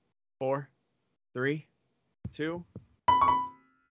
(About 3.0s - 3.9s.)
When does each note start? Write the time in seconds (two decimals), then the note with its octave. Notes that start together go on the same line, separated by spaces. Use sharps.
3.08 B5
3.21 C#6
3.28 B5